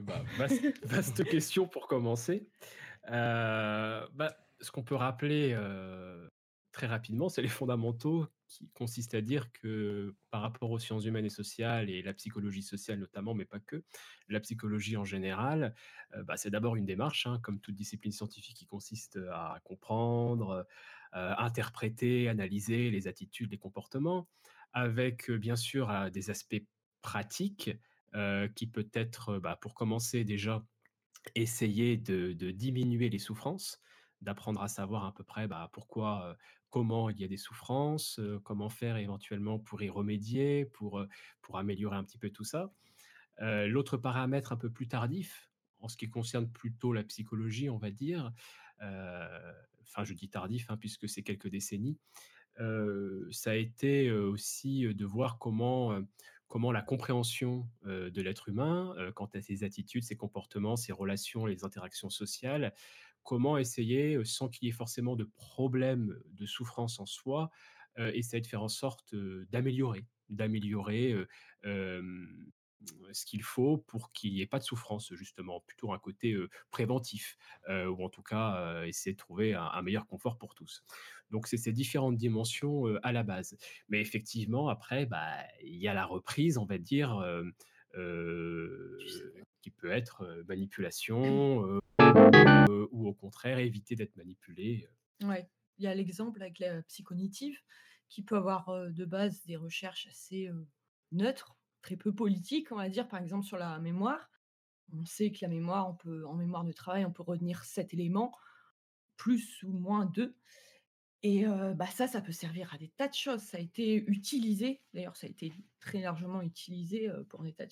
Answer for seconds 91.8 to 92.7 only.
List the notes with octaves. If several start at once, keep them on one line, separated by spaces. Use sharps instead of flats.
A#2 C#3 A4 G#5 D6 E6
G#2 A3 A#3 C4
C#2 D#3 F#4 G#4 G#6 B6
C#2 D4 D5 G5 F#6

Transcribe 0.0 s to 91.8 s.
bah, vaste, vaste question pour commencer. Euh, bah, ce qu'on peut rappeler euh, très rapidement, c'est les fondamentaux qui consistent à dire que par rapport aux sciences humaines et sociales et la psychologie sociale notamment, mais pas que, la psychologie en général, euh, bah, c'est d'abord une démarche, hein, comme toute discipline scientifique qui consiste à comprendre, euh, interpréter, analyser les attitudes, les comportements, avec euh, bien sûr des aspects pratiques qui peut être, bah, pour commencer déjà, essayer de diminuer les souffrances, d'apprendre à savoir à peu près bah, pourquoi, comment il y a des souffrances, comment faire éventuellement pour y remédier, pour, pour améliorer un petit peu tout ça. L'autre paramètre un peu plus tardif, en ce qui concerne plutôt la psychologie, on va dire, enfin je dis tardif hein, puisque c'est quelques décennies, ça a été, aussi, de voir comment, comment la compréhension, de l'être humain, quant à ses attitudes, ses comportements, ses relations, les interactions sociales, comment essayer, sans qu'il y ait forcément de problème, de souffrance en soi, essayer de faire en sorte, d'améliorer d'améliorer, ce qu'il faut pour qu'il n'y ait pas de souffrance, justement, plutôt un côté préventif, ou en tout cas essayer de trouver un, meilleur confort pour tous. Donc c'est ces différentes dimensions à la base. Mais effectivement, après, bah, il y a la reprise, on va dire. qui peut être manipulation